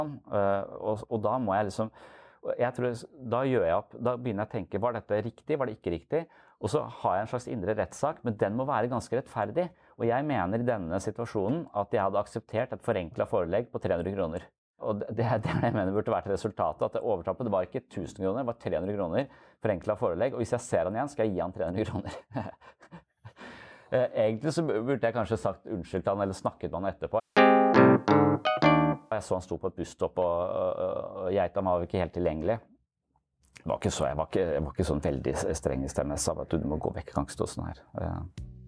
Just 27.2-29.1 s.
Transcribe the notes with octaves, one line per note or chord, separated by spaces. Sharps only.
G#3 C4 G4
A2 C3 G3
G#2 D3
D#5 F#5
D#2 D4 D5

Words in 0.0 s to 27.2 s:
han. Uh, og, og da må jeg liksom jeg tror, da gjør jeg opp, da begynner jeg å tenke var dette riktig, var det ikke riktig? Og så har jeg en slags indre rettssak, men den må være ganske rettferdig. Og jeg mener i denne situasjonen at jeg hadde akseptert et forenkla forelegg på 300 kroner. Og det, det, det jeg mener burde vært resultatet. At overtrappet var ikke 1000 kroner, det var 300 kroner forenkla forelegg. Og hvis jeg ser han igjen, skal jeg gi han 300 kroner. Eh, egentlig så burde jeg kanskje sagt unnskyld til han eller snakket med han etterpå.